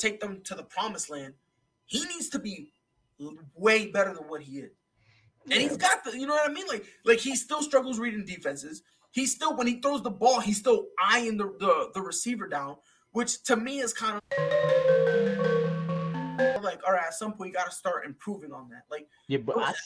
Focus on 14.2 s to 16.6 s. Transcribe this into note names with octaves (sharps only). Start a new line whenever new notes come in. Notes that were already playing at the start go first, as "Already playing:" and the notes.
C#5
D#3
D5
D#3
C5
E3 A#4
A#4
G3
B4
E3
A#4
E3
E3
C4
B3 C5